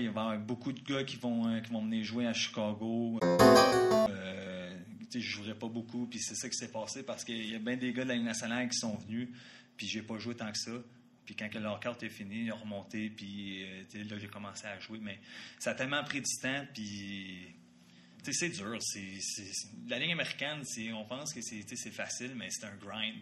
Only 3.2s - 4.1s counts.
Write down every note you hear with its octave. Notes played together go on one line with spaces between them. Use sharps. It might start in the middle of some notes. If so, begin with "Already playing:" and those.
F2
A3 B3 C4 F#4 G#4 A4
C#5 D#5 G5 G#5 B5 D6
F#4
A3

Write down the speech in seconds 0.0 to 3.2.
Il va y avoir beaucoup de gars qui vont, euh, qui vont venir jouer à Chicago.